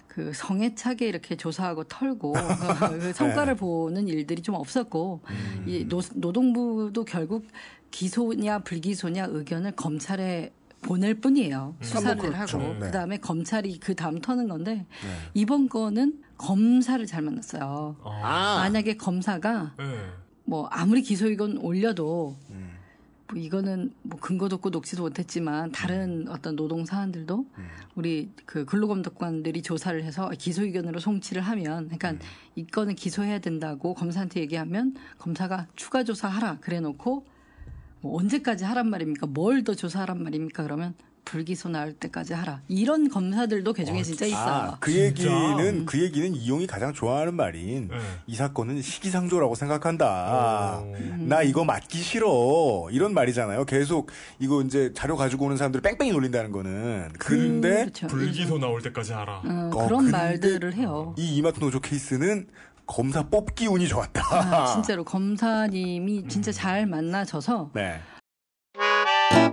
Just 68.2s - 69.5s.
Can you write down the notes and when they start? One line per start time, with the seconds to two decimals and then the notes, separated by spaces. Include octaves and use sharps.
68.77 G#3 B4 C#5
69.05 G4 D5 A5
69.31 A#2 C#4 E4